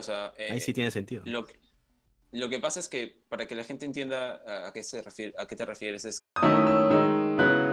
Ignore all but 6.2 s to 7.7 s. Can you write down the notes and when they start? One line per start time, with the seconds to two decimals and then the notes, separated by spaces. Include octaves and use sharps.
6.36 D#6
6.42 D#3 F#3 A3 C#4 E4 E6
6.67 E6
6.90 D#3 G#3 D#4 E6
7.38 C#3 F#3 B3 E4 F#6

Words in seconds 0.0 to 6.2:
o sea, eh, Ahí sí tiene sentido. lo, que, lo que pasa es que, para que la gente entienda a, qué, se refiere, a qué te refieres, es